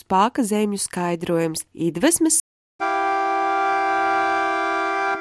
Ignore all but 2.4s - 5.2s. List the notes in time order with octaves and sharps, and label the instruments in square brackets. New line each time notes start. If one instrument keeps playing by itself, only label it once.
[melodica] E4 G4 F5 G5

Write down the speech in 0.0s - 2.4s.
spāka zemju skaidrojums, idvesmes